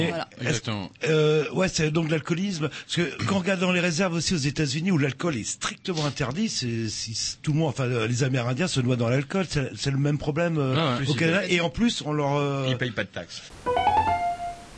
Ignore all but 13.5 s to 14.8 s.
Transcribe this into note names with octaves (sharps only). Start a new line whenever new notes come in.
B4
F#5
G#5
A5
F5